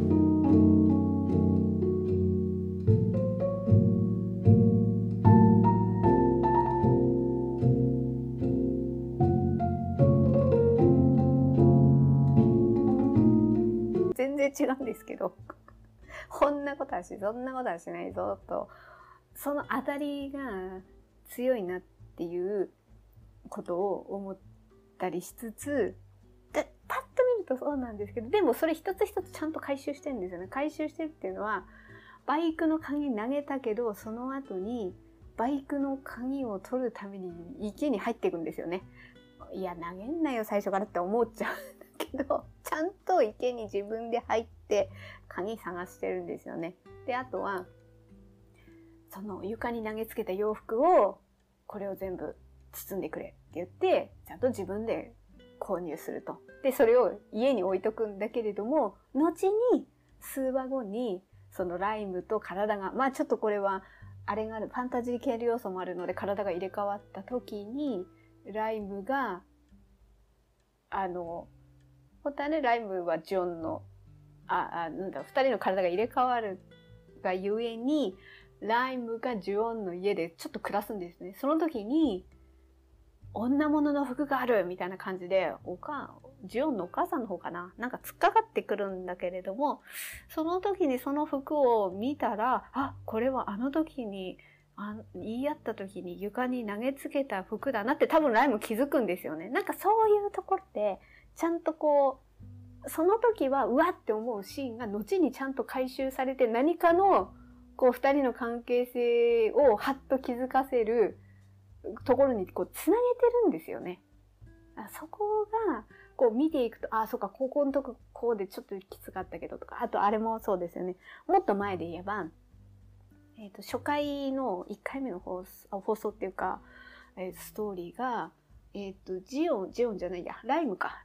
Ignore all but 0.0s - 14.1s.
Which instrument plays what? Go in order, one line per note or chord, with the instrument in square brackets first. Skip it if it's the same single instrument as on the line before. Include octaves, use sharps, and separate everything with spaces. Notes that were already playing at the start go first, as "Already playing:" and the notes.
Already playing: [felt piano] F#2 D#3 A3
D#4
C#4
F#2 D#3 A3 D#4
C#4
F#2 D#3 A3 C#4
F#4
F#2 D#3 A3
A1 A2 F#3 A#3 A4
C5
C#5
A1 A2 F#3 A#3
A1 A2 F#3 A#3
A1 A2 F#3 A#3 A5
A#5
C2 C3 F3 A#3 A5
A5
A#5
A5
C2 C3 F3 A#3
C2 C3 F3 A#3
C2 C3 F3 A#3
F#1 F2 C#3 A3 F#5
F5
F#1 F2 C#3 A3 C#5
C5
C#5
C5
A#4
F#1 F2 C#3 A3 C4
C4
F#1 F2 C#3 A3
A#1 A2 F3 A3 C#4
C#4
C4
C#4
A#1 A2 F3 A3 D#4
F4
A2 F3 A3 F#4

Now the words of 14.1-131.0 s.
全然違うんですけど。こんなことはし、そんなことはしないぞ、と。その当たりが強いなっていうことを思ったりしつつ、で、パッと見るとそうなんですけど、でもそれ一つ一つちゃんと回収してるんですよね。回収してるっていうのは、バイクの鍵投げたけど、その後に、バイクの鍵を取るために池に入っていくんですよね。いや、投げんなよ、最初からって思っちゃうんだけど、 ちゃんと池に自分で入って、鍵探してるんですよね。で、あとは、その床に投げつけた洋服を、これを全部包んでくれって言って、ちゃんと自分で購入すると。で、それを家に置いとくんだけれども、後に、数話後に、そのライムと体が、まあちょっとこれは、あれがある、ファンタジー系の要素もあるので、体が入れ替わった時に、ライムが、あの、本当はね、ライムはジョンの、あ、あなんだ、二人の体が入れ替わるがゆえに、ライムがジュオンの家でちょっと暮らすんですね。その時に、女物の服があるみたいな感じで、おか、ジオンのお母さんの方かな？なんか突っかかってくるんだけれども、その時にその服を見たら、あ、これはあの時に、あ言い合った時に床に投げつけた服だなって多分ライム気づくんですよね。なんかそういうところで、ちゃんとこう、その時はうわって思うシーンが後にちゃんと回収されて何かのこう二人の関係性をはっと気づかせるところにこう繋げてるんですよね。そこが、こう見ていくと、あ、そっか、高校のとここうでちょっときつかったけどとか、あとあれもそうですよね。もっと前で言えば、えっ、ー、と、初回の1回目の放送、放送っていうか、えー、ストーリーが、えっ、ー、と、ジオン、ジオンじゃないや、ライムか。